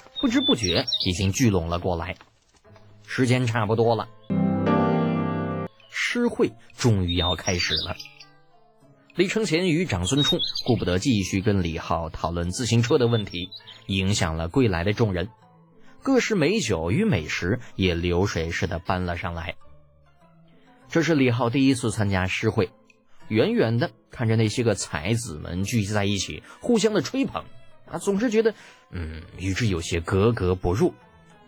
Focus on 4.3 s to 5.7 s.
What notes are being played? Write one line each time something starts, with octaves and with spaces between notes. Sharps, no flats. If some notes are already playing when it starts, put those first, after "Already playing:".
Already playing: G2 E3 G3 C4
A#3 D4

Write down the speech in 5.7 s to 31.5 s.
诗会终于要开始了。李承前与长孙冲顾不得继续跟李浩讨论自行车的问题，影响了归来的众人。各式美酒与美食也流水似的搬了上来。这是李浩第一次参加诗会，远远的看着那些个才子们聚集在一起，互相的吹捧，啊，总是觉得，嗯，与之有些格格不入。